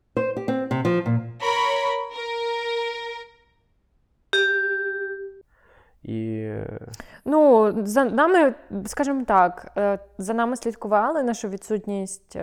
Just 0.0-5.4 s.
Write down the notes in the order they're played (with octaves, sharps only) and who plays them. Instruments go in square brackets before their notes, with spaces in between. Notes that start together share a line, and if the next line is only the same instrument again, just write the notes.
[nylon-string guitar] C5
G4
C4
C3
F3
A#2
[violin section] A#4 C#5 B5
A#4
[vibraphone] G4